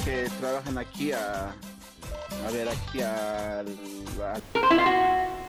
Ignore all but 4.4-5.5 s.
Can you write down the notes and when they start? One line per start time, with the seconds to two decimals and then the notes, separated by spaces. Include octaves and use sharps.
4.55 A#4
4.63 C5
4.70 E4
4.78 F4
4.86 F#4